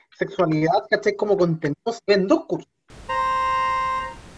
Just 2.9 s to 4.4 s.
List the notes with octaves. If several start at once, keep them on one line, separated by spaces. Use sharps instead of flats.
C5 A#5